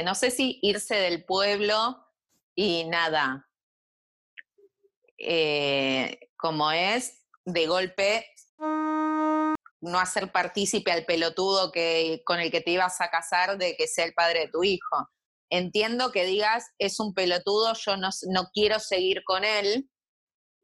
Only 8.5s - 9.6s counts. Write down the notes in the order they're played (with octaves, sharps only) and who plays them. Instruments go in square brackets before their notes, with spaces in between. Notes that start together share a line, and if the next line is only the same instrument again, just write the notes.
[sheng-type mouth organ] D#4